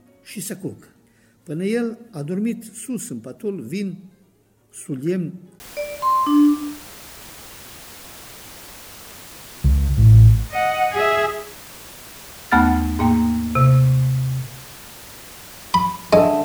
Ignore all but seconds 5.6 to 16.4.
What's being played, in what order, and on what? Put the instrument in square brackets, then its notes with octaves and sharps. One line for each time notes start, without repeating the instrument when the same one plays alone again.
[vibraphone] D5
C6
D4
[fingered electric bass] C#2
A1
[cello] D#5 F#5
G#4 E5
[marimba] D#2 A3 B3 F#5 F6 A6
G#2 A#3 G5
C3
[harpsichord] B5
[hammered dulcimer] D3 E5 [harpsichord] G#3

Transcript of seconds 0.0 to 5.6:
și să culcă. Până el a dormit sus în patul, vin suliem